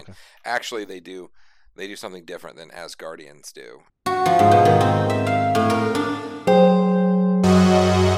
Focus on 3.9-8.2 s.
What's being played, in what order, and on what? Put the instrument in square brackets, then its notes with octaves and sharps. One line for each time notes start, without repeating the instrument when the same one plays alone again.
[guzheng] F#4
F3
G#2
B2
D#3
C4
E5
F5
A2
A#4
D4
[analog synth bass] F#3 [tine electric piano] G#4 G5 [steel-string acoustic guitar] C5
[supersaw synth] F#2 F#4 D#5